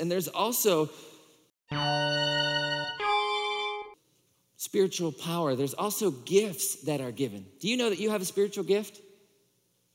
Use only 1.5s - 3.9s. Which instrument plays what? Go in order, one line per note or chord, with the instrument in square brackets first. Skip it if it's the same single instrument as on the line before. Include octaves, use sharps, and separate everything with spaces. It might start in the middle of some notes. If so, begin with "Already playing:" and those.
[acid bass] D3 [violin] A#5 F#6
[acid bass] G#4 [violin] C6 D6